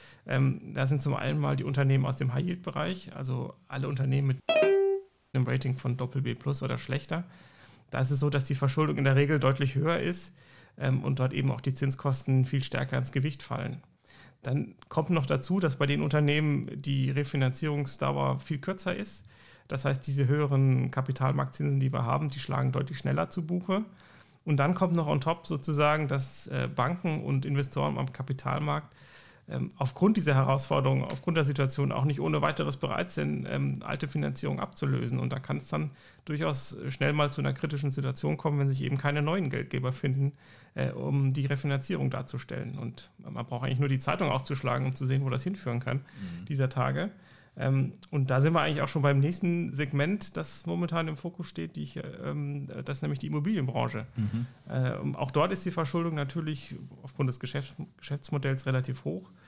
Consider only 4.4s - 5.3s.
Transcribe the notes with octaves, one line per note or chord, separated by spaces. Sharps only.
E5
D#5
G4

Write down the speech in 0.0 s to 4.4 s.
Ähm, da sind zum einen mal die Unternehmen aus dem High-Yield-Bereich, also alle Unternehmen mit